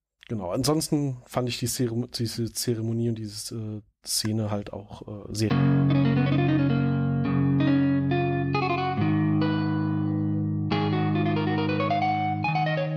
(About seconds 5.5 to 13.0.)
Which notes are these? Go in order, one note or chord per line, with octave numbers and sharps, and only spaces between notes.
F#2 C#3 A#3
D#4
C#4
A#3
B3
C#4
D#4
F4
D#4
C#4
A#3
F#2 C#3
D#4
C#4
F4
G#4
F#4
F4
F#4
G#2 D#3
B4
G#2 D#3 G#4
F#4
F4
F4
A#4
F#4
A#4
B4
C#5
F5
F#5
F2 G#5
D#3
F#5
D#5
C#5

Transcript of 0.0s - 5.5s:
genau. Ansonsten fand ich die Zerem diese Zeremonie und diese äh, Szene halt auch äh, sehr